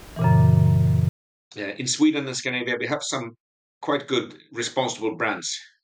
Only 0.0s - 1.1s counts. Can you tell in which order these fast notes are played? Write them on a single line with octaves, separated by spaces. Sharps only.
E3 A#2 C#3 F#2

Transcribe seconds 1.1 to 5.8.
Uh, in Sweden and Scandinavia, we have some quite good responsible brands.